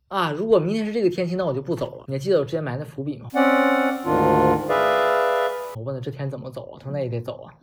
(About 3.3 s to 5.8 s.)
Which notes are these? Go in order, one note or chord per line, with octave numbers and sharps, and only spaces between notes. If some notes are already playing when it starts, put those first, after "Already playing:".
C4 C#4 D5 F#5
D2 G#2 D#3 D4 F4
G#4 B4 D5 E5 F5